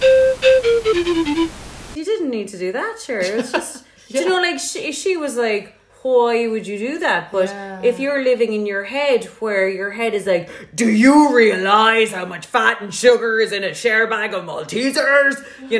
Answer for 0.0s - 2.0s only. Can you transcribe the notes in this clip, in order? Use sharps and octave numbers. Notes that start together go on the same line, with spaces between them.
C5
C5
A#4
A4
F4
F4
E4
D4
E4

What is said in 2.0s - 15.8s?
you didn't need to do that sure it's just do you know like she, she was like why would you do that? But Yeah. if you're living in your head where your head is like do you realize how much fat and sugar is in a share bag of maltesers? You